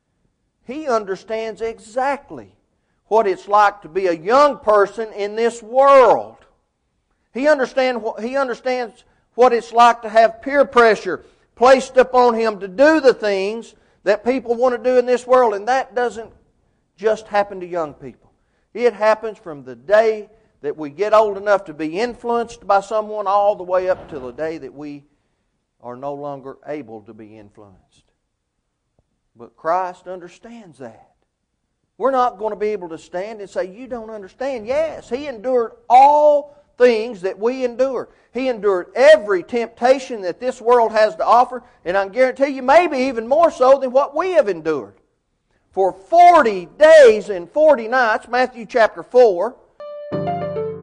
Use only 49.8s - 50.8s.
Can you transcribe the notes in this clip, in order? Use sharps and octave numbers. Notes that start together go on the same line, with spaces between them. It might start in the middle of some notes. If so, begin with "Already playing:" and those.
Already playing: D5
G2 D3 F3 D5
F5
D5
A4